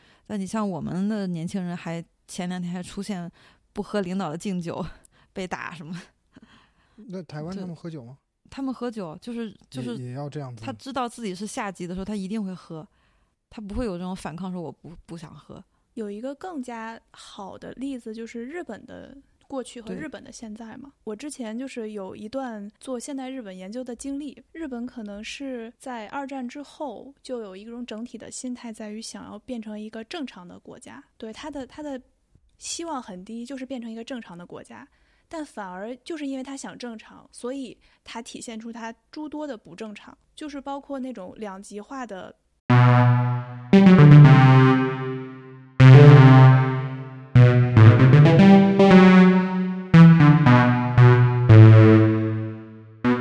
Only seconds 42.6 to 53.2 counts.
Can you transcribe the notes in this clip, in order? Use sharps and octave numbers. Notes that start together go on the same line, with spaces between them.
B2
G3
F#3
D3
D3
C3
C3
D3
C3
B2
A2
B2
C3
D3
E3
G3
G3
F#3
E3
D3
B2
B2
A2
B2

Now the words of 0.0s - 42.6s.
但你像我们的年轻人，还前两天还出现不喝领导的敬酒被打什么，那台湾他们喝酒吗？他们喝酒就是就是也也要这样子。他知道自己是下级的时候，他一定会喝，他不会有这种反抗，说我不不想喝。有一个更加好的例子，就是日本的过去和日本的现在嘛。我之前就是有一段做现代日本研究的经历，日本可能是在二战之后就有一种整体的心态，在于想要变成一个正常的国家。对他的他的希望很低，就是变成一个正常的国家。但反而就是因为他想正常，所以他体现出他诸多的不正常，就是包括那种两极化的